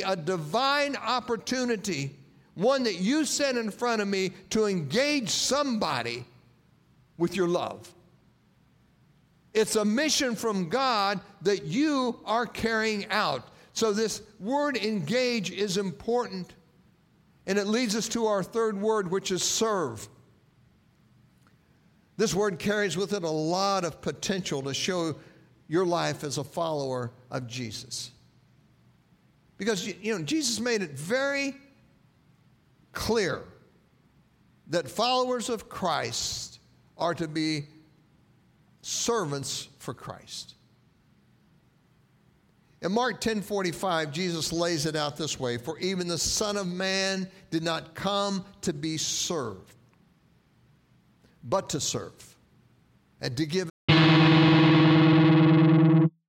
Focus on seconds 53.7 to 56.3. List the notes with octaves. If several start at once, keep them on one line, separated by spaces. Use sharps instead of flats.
D#3 E3